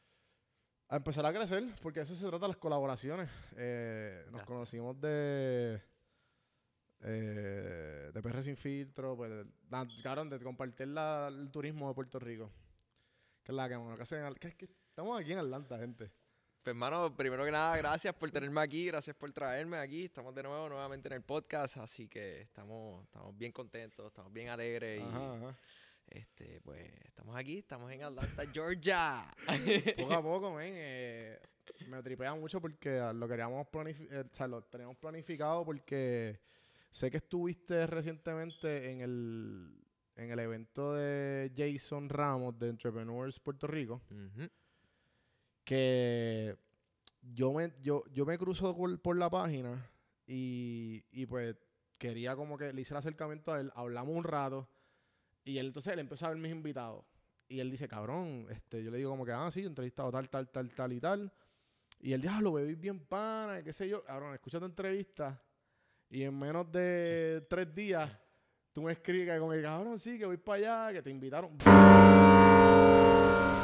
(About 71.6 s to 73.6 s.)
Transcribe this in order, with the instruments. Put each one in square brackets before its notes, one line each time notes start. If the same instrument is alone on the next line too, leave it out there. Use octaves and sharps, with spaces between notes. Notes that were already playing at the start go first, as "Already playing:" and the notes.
[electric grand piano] G2 [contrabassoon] C#3 [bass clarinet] A#4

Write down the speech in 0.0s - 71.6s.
a empezar a crecer, porque eso se trata de las colaboraciones. Eh, nos conocimos de eh, de PR Sin Filtro, pues, claro, de compartir la, el turismo de Puerto Rico. Que es la que, bueno, que, hacen, que, que estamos aquí en Atlanta, gente. Pues, hermano, primero que nada, gracias por tenerme aquí, gracias por traerme aquí. Estamos de nuevo nuevamente en el podcast, así que estamos, estamos bien contentos, estamos bien alegres. Ajá, y, ajá. Este, pues estamos aquí, estamos en Atlanta, Georgia. poco a poco, men. Eh, me tripea mucho porque lo queríamos planificar, o sea, lo teníamos planificado porque sé que estuviste recientemente en el, en el evento de Jason Ramos de Entrepreneurs Puerto Rico, Ujú. Que yo me, yo, yo me cruzo por, la página y, y pues quería como que le hice el acercamiento a él, hablamos un rato y él entonces él empezó a ver mis invitados y él dice, cabrón, este, yo le digo como que, ah, sí, he entrevistado tal, tal, tal, tal y tal. Y él dice, ah, lo bebí bien pana, y qué sé yo. Cabrón, escucha tu entrevista y en menos de tres días tú me escribes que como que, cabrón, sí, que voy para allá, que te invitaron.